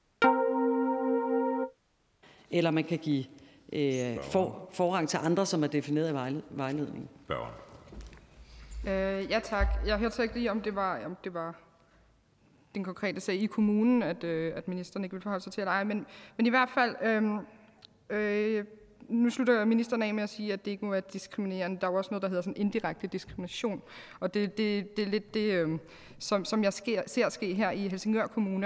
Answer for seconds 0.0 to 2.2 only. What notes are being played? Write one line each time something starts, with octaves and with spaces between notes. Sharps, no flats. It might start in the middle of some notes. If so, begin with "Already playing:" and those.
C4 A#4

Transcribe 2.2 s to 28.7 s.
eller man kan give øh, for, forrang til andre, som er defineret i vejledningen. Børn. Øh, ja tak. Jeg hørte så ikke lige, om det var, om det var den konkrete sag i kommunen, at, øh, at ministeren ikke vil forholde sig til eller ej. Men, men i hvert fald, øh, øh, nu slutter ministeren af med at sige, at det ikke må være diskriminerende. Der er jo også noget, der hedder sådan indirekte diskrimination. Og det, det, det er lidt det, øh, som, som jeg sker, ser ske her i Helsingør Kommune.